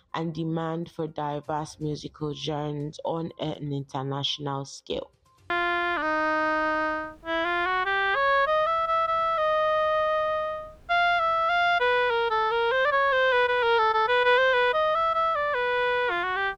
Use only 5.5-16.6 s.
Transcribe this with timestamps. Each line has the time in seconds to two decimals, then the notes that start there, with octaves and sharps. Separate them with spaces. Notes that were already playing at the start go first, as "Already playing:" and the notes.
Already playing: F4
5.97 D4
6.03 D#4
7.26 E4
7.45 F4
7.66 F#4
7.86 G4
8.16 C#5
8.47 D#5
8.67 E5
8.87 E5
9.08 E5
9.38 D#5
10.90 F5
11.20 E5
11.50 F5
11.80 B4
12.11 A#4
12.31 A4
12.51 A#4
12.72 C5
12.86 D5
12.92 C#5
13.12 C5
13.33 B4
13.48 B4
13.63 A#4
13.79 A4
13.94 A4
14.08 B4
14.24 B4
14.38 C5
14.54 B4
14.74 D#5
14.95 E5
15.14 E5
15.35 D5
15.55 B4
16.10 F4
16.24 F#4
16.36 G4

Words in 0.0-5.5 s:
and demand for diverse musical genres on an international scale.